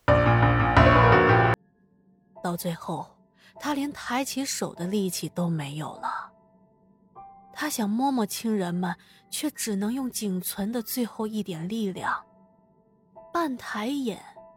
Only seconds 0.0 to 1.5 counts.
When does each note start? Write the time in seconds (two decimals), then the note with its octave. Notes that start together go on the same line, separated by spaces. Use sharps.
0.08 A#1 D5
0.26 A#2
0.43 A#1
0.60 A#2
0.77 A#1 E5
0.86 C#5
0.94 A#2 B4
1.03 A#4
1.12 A#1 F#4
1.29 A#2 G4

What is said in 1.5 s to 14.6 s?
到最后，他连抬起手的力气都没有了。他想摸摸亲人们，却只能用仅存的最后一点力量，半抬眼